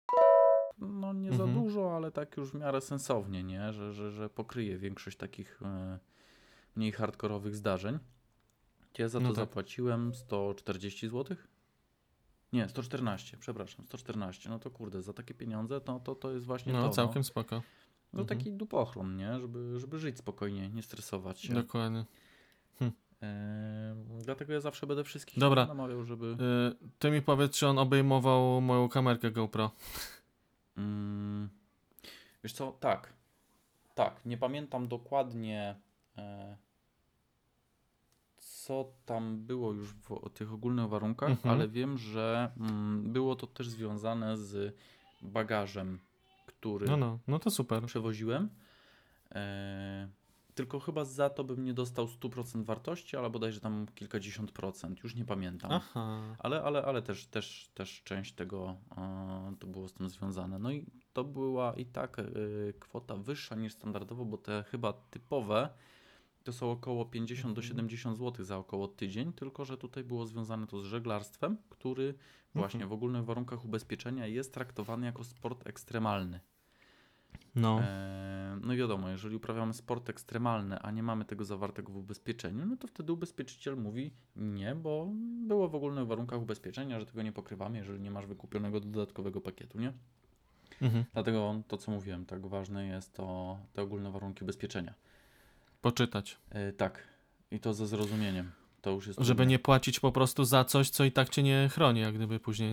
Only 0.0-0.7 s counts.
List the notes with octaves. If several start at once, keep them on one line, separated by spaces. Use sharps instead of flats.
B4 C#5 E5 B5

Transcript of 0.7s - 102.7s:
no, nie za Mhm. dużo, ale tak już w miarę sensownie, nie? Że, że, że pokryje większość takich e, mniej hardkorowych zdarzeń. Ja za to No tak. zapłaciłem 140 zł? Nie, 114, przepraszam, 114. No to kurde, za takie pieniądze to, to, to jest właśnie No, to. całkiem spoko. No, no Mhm. taki dupochron, nie? Żeby, żeby żyć spokojnie, nie stresować się. Dokładnie. E, dlatego ja zawsze będę wszystkich Dobra. namawiał, żeby... Y, ty mi powiedz, czy on obejmował moją kamerkę GoPro. Mm, wiesz co, tak. Tak, nie pamiętam dokładnie e, co tam było już w o tych ogólnych warunkach, Mhm. ale wiem, że mm, było to też związane z bagażem, który No, no, no to super. przewoziłem. E, tylko chyba za to bym nie dostał 100% wartości, ale bodajże tam kilkadziesiąt procent, już nie pamiętam. Aha. Ale, ale, ale też, też, też część tego e, to było z tym związane. No i to była i tak e, kwota wyższa niż standardowo, bo te chyba typowe to są około 50 do Mhm. 70 zł za około tydzień, tylko że tutaj było związane to z żeglarstwem, który właśnie Mhm. w ogólnych warunkach ubezpieczenia jest traktowany jako sport ekstremalny. No. E, no wiadomo, jeżeli uprawiamy sport ekstremalny, a nie mamy tego zawartego w ubezpieczeniu, no to wtedy ubezpieczyciel mówi nie, bo było w ogólnych warunkach ubezpieczenia, że tego nie pokrywamy, jeżeli nie masz wykupionego dodatkowego pakietu, nie? Mhm. Dlatego to, co mówiłem, tak ważne jest to te ogólne warunki ubezpieczenia. Poczytać. E, tak, i to ze zrozumieniem. To już jest Żeby trudne. nie płacić po prostu za coś, co i tak cię nie chroni, jak gdyby później,